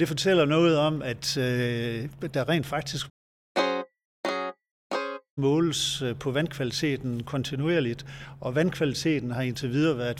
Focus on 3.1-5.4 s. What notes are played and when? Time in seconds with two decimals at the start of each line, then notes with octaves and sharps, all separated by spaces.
3.56 F#3 C#4 G#4 C5
4.25 F#3 C#4 G#4
4.91 C#4 G#4 C5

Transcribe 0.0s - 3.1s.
det fortæller noget om, at øh, der rent faktisk